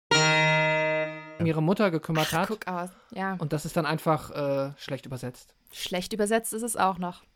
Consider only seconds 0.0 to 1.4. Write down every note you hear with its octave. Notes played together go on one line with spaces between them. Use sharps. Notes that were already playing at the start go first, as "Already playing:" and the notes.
D#3 A#4